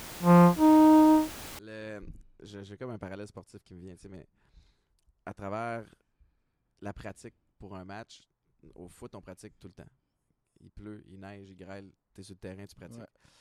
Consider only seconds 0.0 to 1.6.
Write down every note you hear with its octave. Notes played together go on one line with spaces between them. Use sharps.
F3
D#4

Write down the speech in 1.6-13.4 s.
J'ai comme un parallèle sportif qui me vient, mais à travers la pratique pour un match, au foot, on pratique tout le temps. Il pleut, il neige, il grêle, tu es sur le terrain, tu pratiques.